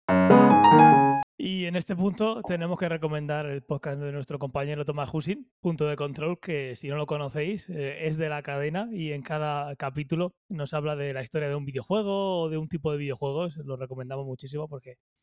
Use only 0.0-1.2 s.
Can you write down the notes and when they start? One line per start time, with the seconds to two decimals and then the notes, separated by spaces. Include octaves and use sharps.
0.09 F#2
0.30 C#3 G#3 B3
0.50 G#2 G#5
0.64 A#5
0.71 D#3 A#3
0.79 G#5
0.92 C#3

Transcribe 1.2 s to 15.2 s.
Y en este punto tenemos que recomendar el podcast de nuestro compañero Tomás Husin, Punto de Control, que si no lo conocéis, es de la cadena y en cada capítulo nos habla de la historia de un videojuego o de un tipo de videojuegos. Lo recomendamos muchísimo porque